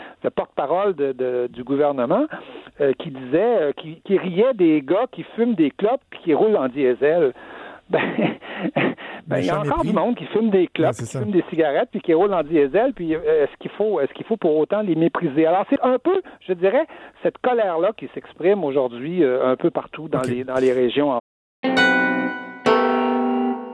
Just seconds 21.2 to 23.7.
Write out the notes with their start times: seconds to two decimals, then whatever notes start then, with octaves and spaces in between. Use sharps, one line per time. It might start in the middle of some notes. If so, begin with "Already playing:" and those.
21.64 B1 C4
21.77 B4 F#5
22.66 A3 B3 G4 A#4